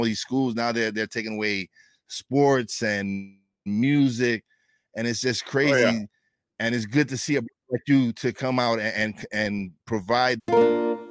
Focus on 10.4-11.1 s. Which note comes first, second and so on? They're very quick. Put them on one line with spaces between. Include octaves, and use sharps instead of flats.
F4 A#4 A#3 D4